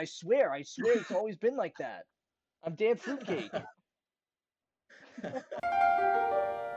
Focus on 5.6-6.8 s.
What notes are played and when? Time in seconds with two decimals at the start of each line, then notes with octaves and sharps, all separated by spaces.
5.63 F5
5.72 G5
5.81 F5
5.98 G4
6.14 A#4
6.31 D5